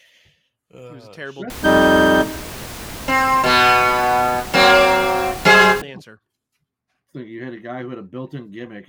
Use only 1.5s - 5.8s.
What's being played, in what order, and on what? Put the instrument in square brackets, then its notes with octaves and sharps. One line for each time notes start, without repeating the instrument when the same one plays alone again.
[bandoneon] F2 G3 D#4 G6
[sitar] C4
B2 B3
F#3 A#3 C4
F#3 G#4 C5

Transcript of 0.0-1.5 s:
He was a Uh, terrible Sure.